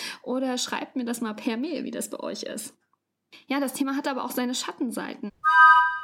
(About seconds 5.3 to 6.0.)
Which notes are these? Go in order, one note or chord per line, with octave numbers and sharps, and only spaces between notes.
B5 D#6 G6